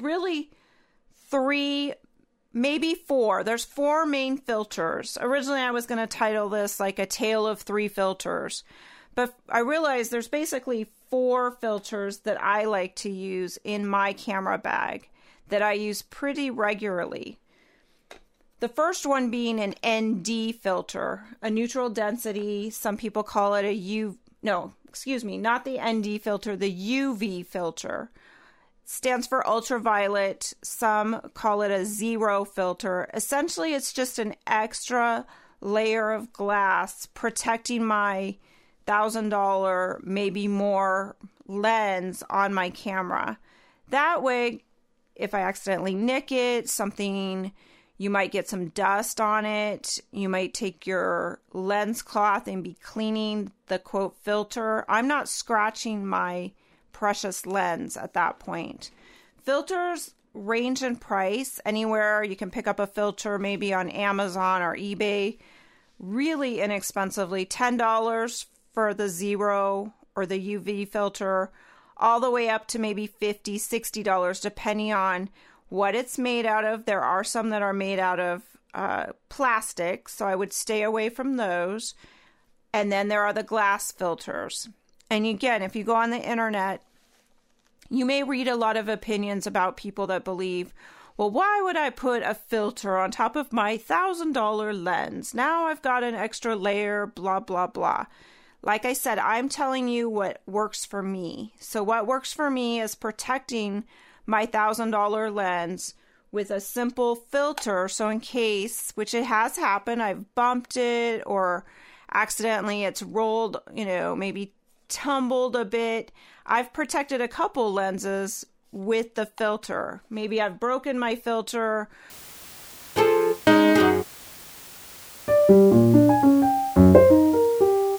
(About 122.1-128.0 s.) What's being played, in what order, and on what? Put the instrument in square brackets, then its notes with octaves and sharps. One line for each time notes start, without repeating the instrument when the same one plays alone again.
[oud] F3 G#4 A4
[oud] G#3 C#4 [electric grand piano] D#4
[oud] F#2 F#4 G#4
[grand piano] D5
G3
A#2
D4
G#5
C#4
G5
F#2
C5
D#4
A#4
G4